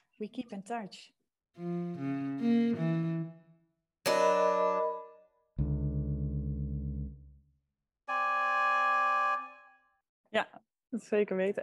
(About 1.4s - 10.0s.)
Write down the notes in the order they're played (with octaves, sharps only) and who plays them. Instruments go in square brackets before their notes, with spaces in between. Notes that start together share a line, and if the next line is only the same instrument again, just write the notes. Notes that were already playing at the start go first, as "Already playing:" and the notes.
[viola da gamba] F3
C#3
A#3
E3
[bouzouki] F#3 D4 [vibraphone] A#4 D#5 B5
[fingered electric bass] C#2 D3
[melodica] C4 D5 G#5